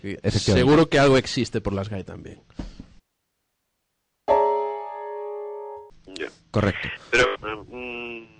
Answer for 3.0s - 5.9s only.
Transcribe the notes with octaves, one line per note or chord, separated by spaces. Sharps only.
G#4 C#5 D5 E5 A5 A#5